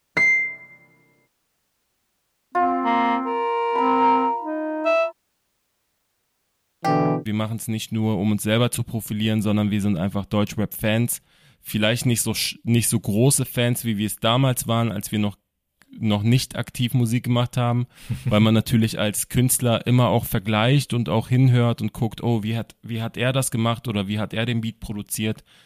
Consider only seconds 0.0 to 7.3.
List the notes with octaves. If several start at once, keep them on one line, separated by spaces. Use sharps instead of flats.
C7
C4 F4
A#3
A#4
C4 A#5 B5
D#4
E5
B2 D3 E3 G4